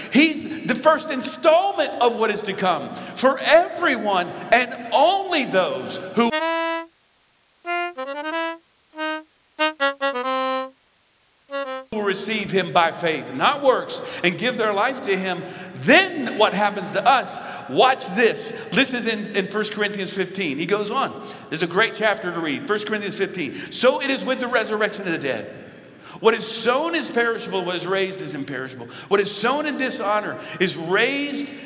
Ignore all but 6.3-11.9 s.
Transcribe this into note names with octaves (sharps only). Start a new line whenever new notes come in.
D#4
E4
F4
C4
C#4
D4
D#4
E4
D#4
D#4
C#4
C#4
B3
C4
C#4
C4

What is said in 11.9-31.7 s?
will receive him by faith, not works, and give their life to him. Then what happens to us? Watch this. This is in, in 1 Corinthians 15. He goes on. There's a great chapter to read. 1 Corinthians 15. So it is with the resurrection of the dead. What is sown is perishable, what is raised is imperishable. What is sown in dishonor is raised